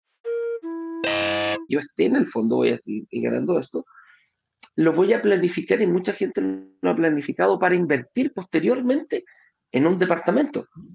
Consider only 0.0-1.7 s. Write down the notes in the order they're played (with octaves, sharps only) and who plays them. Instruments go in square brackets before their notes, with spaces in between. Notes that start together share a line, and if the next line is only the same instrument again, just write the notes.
[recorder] A#4
E4
[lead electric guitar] C5 D#5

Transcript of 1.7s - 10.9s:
yo esté en el fondo voy a ir ganando esto, lo voy a planificar y mucha gente lo ha planificado para invertir posteriormente en un departamento.